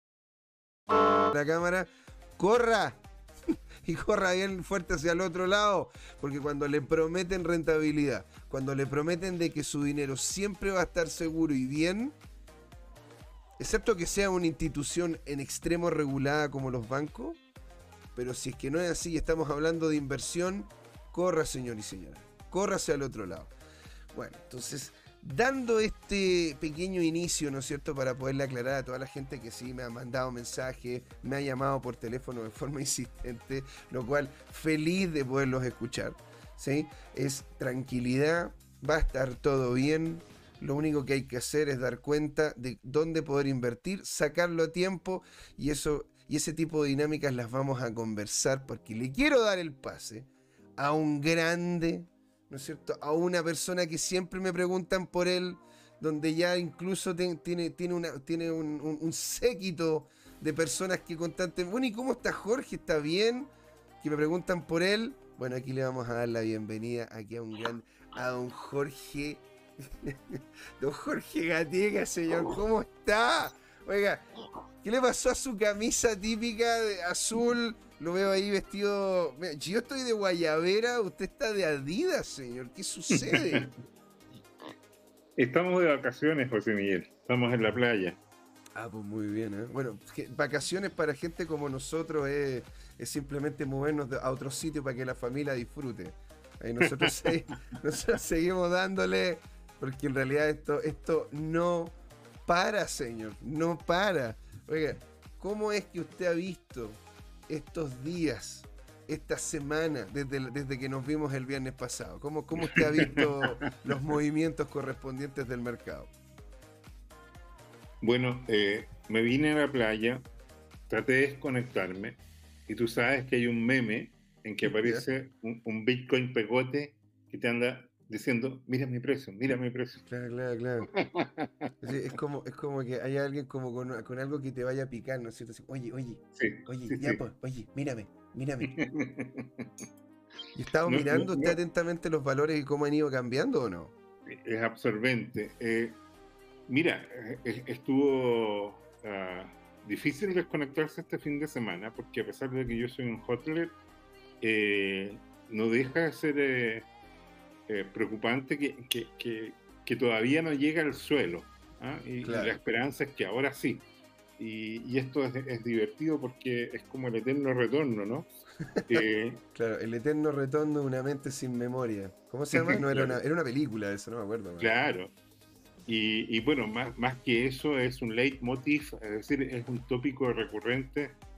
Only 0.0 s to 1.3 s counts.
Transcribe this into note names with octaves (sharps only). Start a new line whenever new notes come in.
G2 G#3 A4 C6 C#6 E6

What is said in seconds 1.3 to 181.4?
la cámara, corra y corra bien fuerte hacia el otro lado, porque cuando le prometen rentabilidad, cuando le prometen de que su dinero siempre va a estar seguro y bien, excepto que sea una institución en extremo regulada como los bancos, Pero si es que no es así y estamos hablando de inversión, corra, señor y señora. Córrase al otro lado. Bueno, entonces, dando este pequeño inicio, ¿no es cierto?, para poderle aclarar a toda la gente que sí me ha mandado mensajes, me ha llamado por teléfono de forma insistente, lo cual feliz de poderlos escuchar. ¿sí? Es tranquilidad, va a estar todo bien. Lo único que hay que hacer es dar cuenta de dónde poder invertir, sacarlo a tiempo y eso y ese tipo de dinámicas las vamos a conversar porque le quiero dar el pase a un grande, ¿no es cierto? A una persona que siempre me preguntan por él, donde ya incluso tiene, tiene, una, tiene un, séquito de personas que constantemente, bueno, ¿y cómo está Jorge? ¿Está bien? Que me preguntan por él. Bueno, aquí le vamos a dar la bienvenida aquí a un gran, a don Jorge, don Jorge Gatega, señor, ¿cómo está? Oiga, ¿qué le pasó a su camisa típica de azul? Lo veo ahí vestido. Si yo estoy de Guayabera, usted está de Adidas, señor. ¿Qué sucede? Estamos de vacaciones, José Miguel. Estamos en la playa. Ah, pues muy bien, ¿eh? Bueno, vacaciones para gente como nosotros es, simplemente movernos a otro sitio para que la familia disfrute. Ahí nosotros, nosotros seguimos dándole, porque en realidad esto, esto no para, señor, no para. Oiga, ¿cómo es que usted ha visto estos días, esta semana, desde, desde que nos vimos el viernes pasado? ¿Cómo, ¿Cómo usted ha visto los movimientos correspondientes del mercado? Bueno, eh, me vine a la playa, traté de desconectarme y tú sabes que hay un meme en que aparece un, un Bitcoin pegote que te anda diciendo, mira mi precio, mira mi precio. Claro, claro, claro. es, como, es como que hay alguien como con, con, algo que te vaya a picar, ¿no es cierto? oye, oye, oye, ya pues, oye, mírame, mírame. ¿Y estaba mirando usted atentamente los valores y cómo han ido cambiando o no? Es absorbente. Eh, mira, eh, estuvo uh, difícil desconectarse este fin de semana porque a pesar de que yo soy un hotler, eh, no deja de ser eh, preocupante que, que, que, todavía no llega al suelo. ¿ah? Y, la esperanza es que ahora sí. Y, y esto es, es, divertido porque es como el eterno retorno, ¿no? Eh, claro, el eterno retorno de una mente sin memoria. ¿Cómo se llama? No, era, una, era una película eso, no me acuerdo. Claro. Y, y, bueno, más, más que eso es un leitmotiv, es decir, es un tópico recurrente